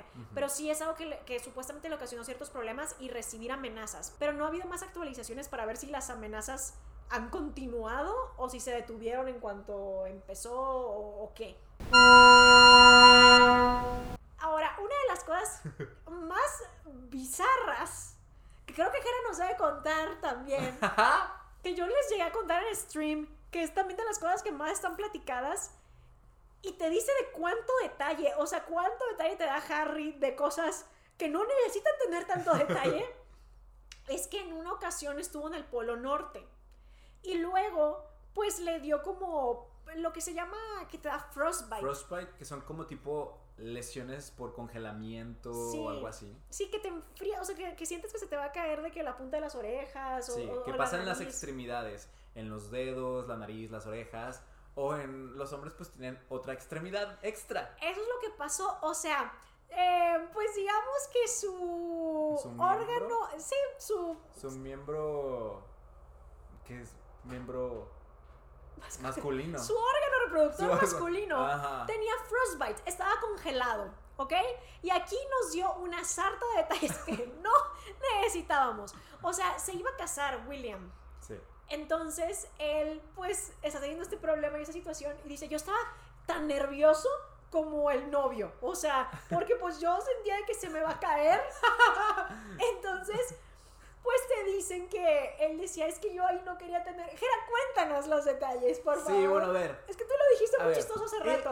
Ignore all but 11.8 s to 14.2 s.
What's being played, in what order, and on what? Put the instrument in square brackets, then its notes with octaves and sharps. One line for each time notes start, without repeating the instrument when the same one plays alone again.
[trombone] B3 [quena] B5 [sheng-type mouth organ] F6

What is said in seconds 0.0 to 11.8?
Uh -huh. Pero sí es algo que, que supuestamente le ocasionó ciertos problemas y recibir amenazas. Pero no ha habido más actualizaciones para ver si las amenazas han continuado o si se detuvieron en cuanto empezó o, o qué.